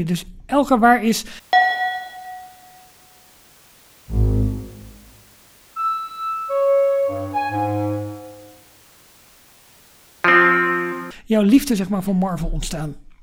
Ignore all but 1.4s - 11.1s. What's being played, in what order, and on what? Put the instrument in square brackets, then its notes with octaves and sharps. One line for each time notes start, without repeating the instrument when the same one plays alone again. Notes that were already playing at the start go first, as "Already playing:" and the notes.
[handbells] F#5
[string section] G#1
[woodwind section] E6
C#5
G2
G#5
G#2
[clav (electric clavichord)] F3 C4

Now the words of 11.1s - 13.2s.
jouw liefde zeg maar, voor Marvel ontstaan?